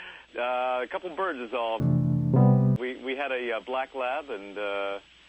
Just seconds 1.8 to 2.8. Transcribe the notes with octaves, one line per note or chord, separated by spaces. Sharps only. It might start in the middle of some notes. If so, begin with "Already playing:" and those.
Already playing: F2 C3 E3 A3 D4
C3 G3 B3